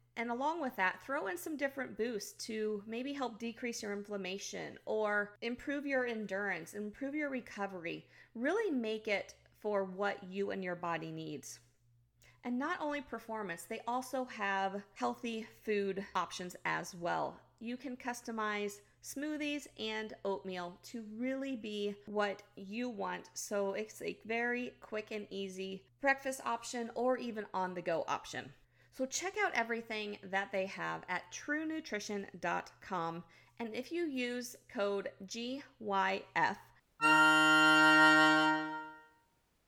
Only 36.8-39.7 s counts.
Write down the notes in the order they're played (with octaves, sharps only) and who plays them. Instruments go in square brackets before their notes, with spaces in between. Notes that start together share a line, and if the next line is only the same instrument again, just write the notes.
[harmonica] D#3 A#5 F6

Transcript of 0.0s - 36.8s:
and along with that, throw in some different boosts to maybe help decrease your inflammation or improve your endurance, improve your recovery. Really make it for what you and your body needs. And not only performance, they also have healthy food options as well. you can customize smoothies and oatmeal to really be what you want. So it's a very quick and easy breakfast option or even on the go option. So check out everything that they have at truenutrition.com. And if you use code GYF,